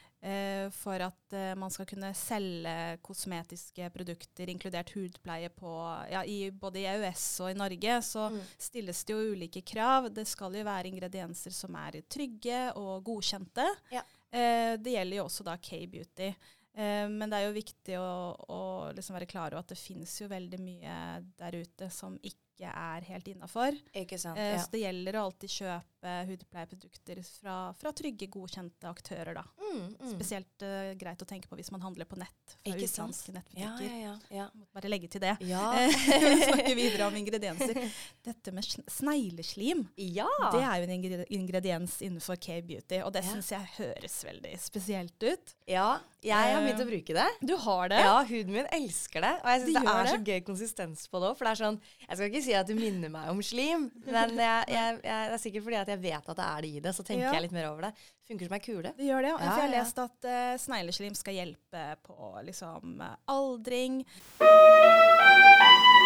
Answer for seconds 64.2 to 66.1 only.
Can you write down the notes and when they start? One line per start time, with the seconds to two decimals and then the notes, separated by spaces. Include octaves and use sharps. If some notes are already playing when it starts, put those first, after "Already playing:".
64.42 D#5
64.82 E5
65.22 G5
65.63 B5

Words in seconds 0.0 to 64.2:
eh, for at eh, man skal kunne selge kosmetiske produkter, inkludert hudpleie, på, ja, i, både i EØS og i Norge, så Mm. stilles det jo ulike krav. Det skal jo være ingredienser som er trygge og godkjente. Ja. Eh, det gjelder jo også da K-beauty. Eh, men det er jo viktig å, å liksom være klar over at det finnes jo veldig mye der ute som ikke ikke er helt innafor. Eh, ja. Så det gjelder å alltid kjøpe hudpleieprodukter fra, fra trygge, godkjente aktører. da. Mm, mm. Spesielt uh, greit å tenke på hvis man handler på nett. Fra Ikke utenlandske nettbutikker. ja, ja. bare legge til det. Ja. Eh, Snakke videre om ingredienser. Dette med sn- snegleslim, ja. det er jo en ingrediens innenfor K-beauty, og det Ja. syns jeg høres veldig spesielt ut. ja. Jeg har begynt å bruke det. Du har det? Ja, huden min elsker det. Og jeg syns Det det, er er så gøy konsistens på det òg. For det er sånn Jeg skal ikke si at du minner meg om slim, men jeg, jeg, jeg, det er sikkert fordi at jeg vet at det er det i det, så tenker Ja. jeg litt mer over det. Funker som ei kule. Det gjør det, ja. For jeg har lest at uh, snegleslim skal hjelpe på liksom, aldring.